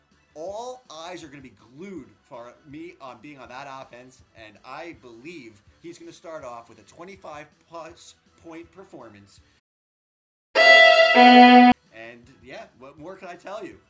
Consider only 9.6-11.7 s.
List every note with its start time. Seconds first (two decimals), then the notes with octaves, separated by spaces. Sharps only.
10.56 E5 F5
11.14 B3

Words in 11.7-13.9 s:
And yeah, what more can I tell you?